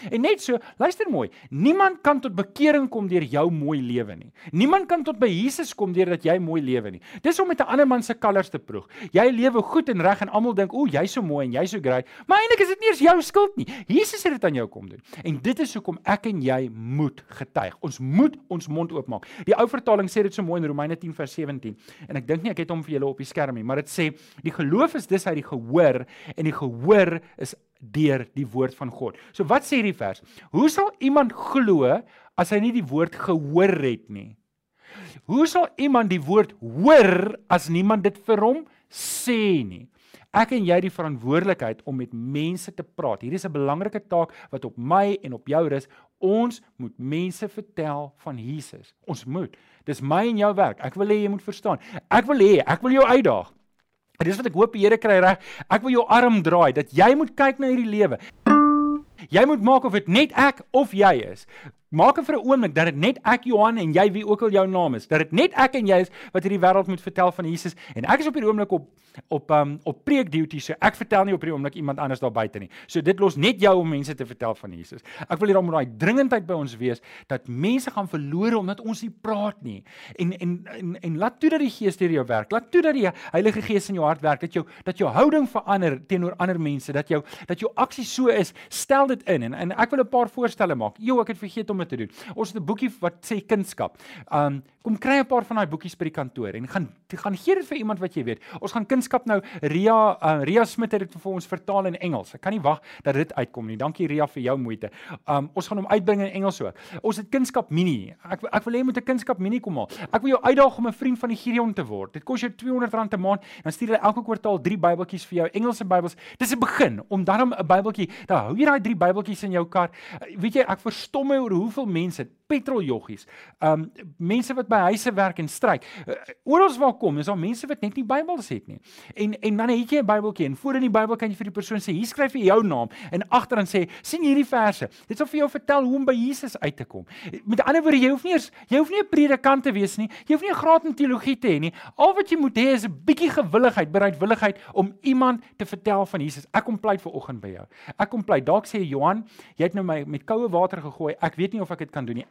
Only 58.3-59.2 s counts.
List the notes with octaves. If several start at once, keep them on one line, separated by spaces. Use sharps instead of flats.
C#4 D4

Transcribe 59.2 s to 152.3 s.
Jy moet maak of dit net ek of jy is. Maak vir 'n oomblik dat dit net ek Johan en jy wie ook al jou naam is, dat dit net ek en jy is wat hierdie wêreld moet vertel van Jesus en ek is op hierdie oomblik op op um op preek duty so ek vertel nie op hierdie oomblik iemand anders daar buite nie. So dit los net jou om mense te vertel van Jesus. Ek wil hierom met daai dringendheid by ons wees dat mense gaan verlore omdat ons nie praat nie. En en en, en laat toe dat die Gees deur jou werk. Laat toe dat die Heilige Gees in jou hart werk dat jou dat jou houding verander teenoor ander mense, dat jou dat jou aksie so is. Stel dit in en, en ek wil 'n paar voorstelle maak. Jo, ek het vergeet om te doen. Ons het 'n boekie wat sê kunskap. Um kom kry 'n paar van daai boekies by die kantoor en gaan gaan gee dit vir iemand wat jy weet. Ons gaan kunskap nou Ria uh, Ria Smit het dit vir ons vertaal in Engels. Ek kan nie wag dat dit uitkom nie. Dankie Ria vir jou moeite. Um ons gaan hom uitbring in Engels ook. Ons het kunskap mini. Ek ek wil hê jy moet 'n kunskap mini kom haal. Ek wil jou uitdaag om 'n vriend van die Gideon te word. Dit kos jou R200 'n maand. Dan stuur hulle elke kwartaal 3 Bybeltjies vir jou, Engelse Bybels. Dis 'n begin om dan 'n Bybeltjie, dan hou jy daai 3 Bybeltjies in jou kar. Weet jy, ek verstom my oor hoeveel mense petroljoggies. Um mense wat by huise werk en stryk. Uh, Oral waar kom, is daar mense wat net nie Bybels het nie. En en dan het jy 'n Bybeltjie en voor in die Bybel kan jy vir die persoon sê, hier skryf jy jou naam en agteraan sê, sien hierdie verse. Dit sal vir jou vertel hoe om by Jesus uit te kom. Met ander woorde, jy hoef nie eers jy hoef nie 'n predikant te wees nie. Jy hoef nie 'n graad in teologie te hê nie. Al wat jy moet hê is 'n bietjie gewilligheid, bereidwilligheid om iemand te vertel van Jesus. Ek kom pleit vir oggend by jou. Ek kom pleit. Dalk sê Johan, jy het nou my met koue water gegooi. Ek weet nie of ek dit kan doen nie.